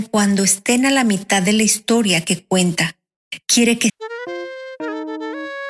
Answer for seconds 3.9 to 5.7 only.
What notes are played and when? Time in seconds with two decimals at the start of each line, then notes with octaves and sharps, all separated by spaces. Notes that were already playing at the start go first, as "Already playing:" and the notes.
4.00 A4
4.09 A#4
4.18 B4
4.27 F4 C5
4.80 D#4 A#4
4.88 G#4
4.93 A4
5.06 A4
5.20 A4
5.34 C#5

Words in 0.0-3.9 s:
cuando estén a la mitad de la historia que cuenta. Quiere que